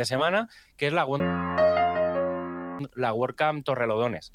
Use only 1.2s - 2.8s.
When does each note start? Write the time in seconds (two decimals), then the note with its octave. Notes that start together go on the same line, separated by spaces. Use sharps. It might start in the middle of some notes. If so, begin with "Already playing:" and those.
Already playing: F2 F3 C#5
1.58 D#5
1.77 F5
1.95 D#5
2.15 C#5